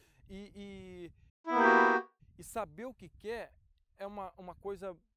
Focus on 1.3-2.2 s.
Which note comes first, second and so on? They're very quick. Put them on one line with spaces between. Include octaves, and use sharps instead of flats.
E4 B3 A#3 G4 F#4